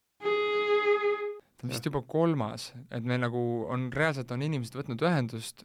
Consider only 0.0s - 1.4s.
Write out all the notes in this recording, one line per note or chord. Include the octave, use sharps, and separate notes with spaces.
G#4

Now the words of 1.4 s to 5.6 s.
ta on vist juba kolmas, et meil nagu on, reaalselt on inimesed võtnud ühendust mm